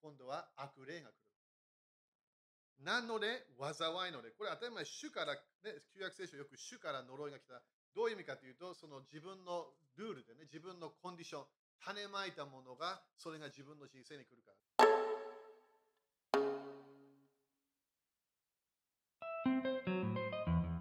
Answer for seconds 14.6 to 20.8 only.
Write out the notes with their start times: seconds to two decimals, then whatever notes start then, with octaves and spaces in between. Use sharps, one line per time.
14.79 A4 C#5 A5
16.34 C#3
19.22 E5
19.46 C4
19.65 C5
19.87 F#3
20.03 A2
20.16 C5
20.33 D#5
20.47 E2
20.64 E2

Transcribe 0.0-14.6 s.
今度は悪霊が来る。何の霊災いの霊。これ当たり前、主から、ね、旧約聖書よく主から呪いが来た。どういう意味かというと、その自分のルールでね、自分のコンディション、種まいたものがそれが自分の人生に来るから。